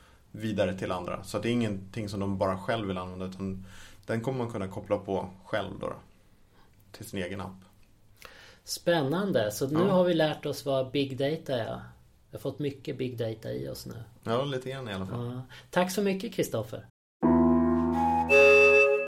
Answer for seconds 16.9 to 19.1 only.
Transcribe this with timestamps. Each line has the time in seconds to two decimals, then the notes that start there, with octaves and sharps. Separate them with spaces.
17.23 E2 E4 F4 B5
17.94 G#5
18.30 G#4 C#5 E7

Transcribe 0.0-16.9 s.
vidare till andra. Så det är ingenting som de bara själv vill använda utan den kommer man kunna koppla på själv då, till sin egen app. Spännande, så nu ja. har vi lärt oss vad Big Data är. Vi har fått mycket Big Data i oss nu. Ja, lite grann i alla fall. Ja. Tack så mycket Kristoffer.